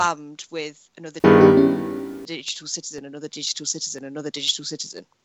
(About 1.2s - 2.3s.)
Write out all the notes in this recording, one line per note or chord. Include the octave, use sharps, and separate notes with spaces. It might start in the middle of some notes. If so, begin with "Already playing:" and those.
G2 D#3 G3 B3 E4 G#4
D#4 G4
C#4 E4